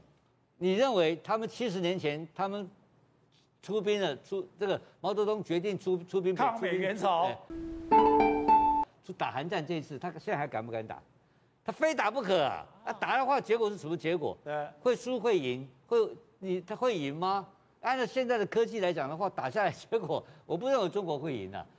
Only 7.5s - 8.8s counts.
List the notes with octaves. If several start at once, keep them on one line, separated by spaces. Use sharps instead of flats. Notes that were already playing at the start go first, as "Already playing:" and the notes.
Already playing: E4
D4 A4 A5
B5
A5
G5
A5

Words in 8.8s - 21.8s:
出打韩战这一次，他现在还敢不敢打？他非打不可啊！他打的话，结果是什么结果？对，会输会赢，会你他会赢吗？按照现在的科技来讲的话，打下来结果，我不认为中国会赢的。